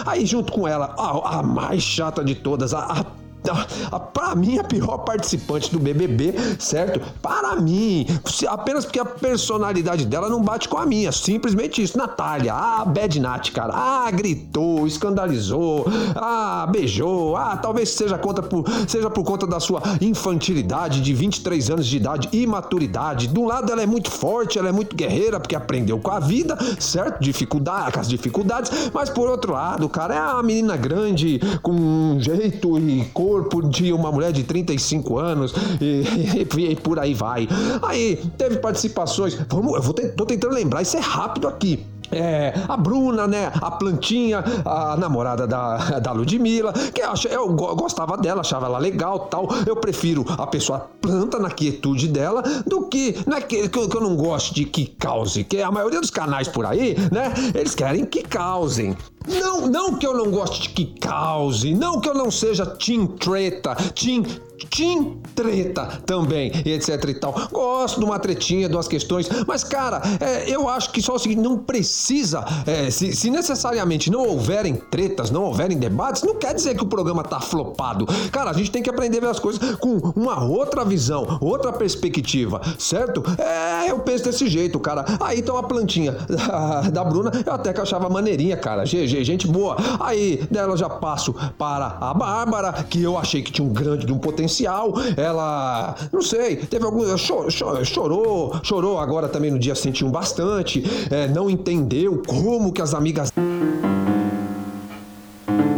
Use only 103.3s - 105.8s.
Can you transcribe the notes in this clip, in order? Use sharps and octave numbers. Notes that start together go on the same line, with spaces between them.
F3
D#3
G2
G#2
G#2
D3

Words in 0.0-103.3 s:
Aí junto com ela, a, a mais chata de todas, a, a para mim, a pior participante do BBB, certo? Para mim, apenas porque a personalidade dela não bate com a minha. Simplesmente isso. Natália, ah, bad Nat, cara. Ah, gritou, escandalizou, ah, beijou, ah, talvez seja, conta por, seja por conta da sua infantilidade de 23 anos de idade, imaturidade. De um lado, ela é muito forte, ela é muito guerreira, porque aprendeu com a vida, certo? Dificuldade, com as dificuldades, mas por outro lado, cara, é uma menina grande, com um jeito e cor corpo de uma mulher de 35 anos e, e, e por aí vai. Aí teve participações. Vamos, eu vou tô tentando lembrar, isso é rápido aqui. É, a Bruna, né? A plantinha, a namorada da, da Ludmilla, que eu, eu gostava dela, achava ela legal tal. Eu prefiro a pessoa planta na quietude dela do que. Não é que, que, eu, não gosto de que cause, que a maioria dos canais por aí, né? Eles querem que causem. Não, não que eu não goste de que cause, não que eu não seja Team Treta, Team Team Treta também, etc e tal. Gosto de uma tretinha, de umas questões, mas cara, é, eu acho que só o seguinte: não precisa, é, se, se, necessariamente não houverem tretas, não houverem debates, não quer dizer que o programa tá flopado. Cara, a gente tem que aprender a ver as coisas com uma outra visão, outra perspectiva, certo? É, eu penso desse jeito, cara. Aí então a plantinha da, Bruna, eu até que achava maneirinha, cara. GG, gente boa. Aí dela já passo para a Bárbara, que eu achei que tinha um grande de um potencial ela, não sei, teve algum, chorou, chorou, chorou agora também no dia sentiu bastante, é, não entendeu como que as amigas